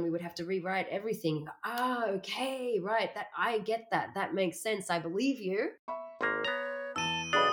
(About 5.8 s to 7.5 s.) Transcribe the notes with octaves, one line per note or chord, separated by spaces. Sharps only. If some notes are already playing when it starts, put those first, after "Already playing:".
E5 B5 C#6
G#1 A#3 C6 C#6 A#6
B3 C#5 A#5
E2 A5 E6 D#7
B1 D4 F#4 G#4 D5 B5 D#6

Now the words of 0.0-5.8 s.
we would have to rewrite everything. Ah okay right that i get that. That makes sense. I believe you.